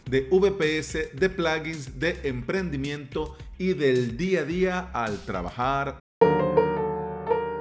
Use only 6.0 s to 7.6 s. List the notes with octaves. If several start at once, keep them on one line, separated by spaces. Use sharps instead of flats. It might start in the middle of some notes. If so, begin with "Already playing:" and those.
D#2 D3 F#3 A#4
C5
A#4
A4
A4
A#4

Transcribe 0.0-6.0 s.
de VPS, de plugins, de emprendimiento y del día a día al trabajar